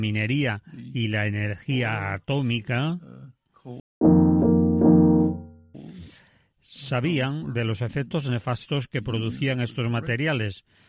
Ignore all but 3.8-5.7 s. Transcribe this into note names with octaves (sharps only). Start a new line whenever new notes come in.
F2 D#3 A#3
F2 D#3 A#3
F2 D#3 A#3